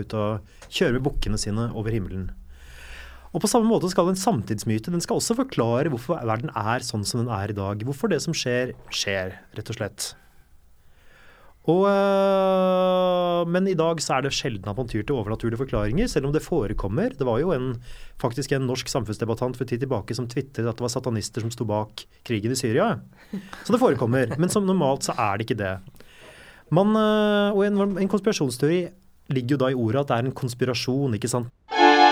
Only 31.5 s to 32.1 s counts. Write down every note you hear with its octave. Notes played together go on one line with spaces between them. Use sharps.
D4 F4 A4 F#5 G#5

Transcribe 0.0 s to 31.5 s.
er ute og kjører med bukkene sine over himmelen. Og på samme måte skal en samtidsmyte den skal også forklare hvorfor verden er sånn som den er i dag. Hvorfor det som skjer, skjer, rett og slett. Og, øh, men i dag så er det sjelden at man tyr til overnaturlige forklaringer, selv om det forekommer. Det var jo en, faktisk en norsk samfunnsdebattant for tid tilbake som tvitret at det var satanister som sto bak krigen i Syria. Så det forekommer. Men som normalt så er det ikke det. Man, øh, og en, en konspirasjonsteori ligger jo da i ordet at det er en konspirasjon. ikke sant?